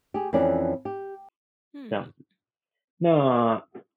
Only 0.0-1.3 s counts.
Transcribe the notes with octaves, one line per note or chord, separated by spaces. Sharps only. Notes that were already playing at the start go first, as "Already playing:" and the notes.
G4 G#4
F2 E3 C#4 D5
G4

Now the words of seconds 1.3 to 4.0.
这样子。嗯、那